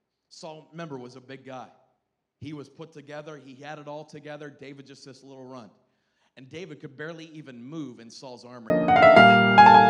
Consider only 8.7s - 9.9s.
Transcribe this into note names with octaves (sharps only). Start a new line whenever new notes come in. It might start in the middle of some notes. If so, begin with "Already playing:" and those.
Already playing: D3 F3 A#3 C#4 D#5
F#5
F5
E5
A#2 G3 A#3 F5
G#5
A5
G#5